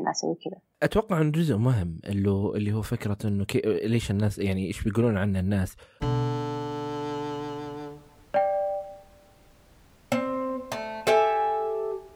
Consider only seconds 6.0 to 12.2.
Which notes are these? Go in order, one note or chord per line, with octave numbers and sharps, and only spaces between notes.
B2 D3
D5 G5
C4
A3
G4 A4 E5 G#5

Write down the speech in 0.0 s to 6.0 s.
أنا أسوي كذا. أتوقع انه جزء مهم اللي اللي هو فكرة إنه كي... ليش الناس يعني إيش بيقولون عنا الناس؟